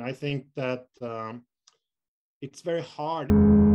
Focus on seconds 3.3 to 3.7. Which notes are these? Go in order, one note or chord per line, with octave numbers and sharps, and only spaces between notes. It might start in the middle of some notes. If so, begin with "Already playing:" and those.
Already playing: F1 D#2 C#3 G#3